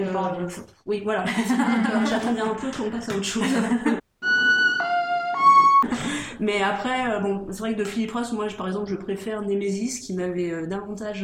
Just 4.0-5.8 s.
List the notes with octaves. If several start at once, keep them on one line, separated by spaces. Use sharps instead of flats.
F#6
F5
C#6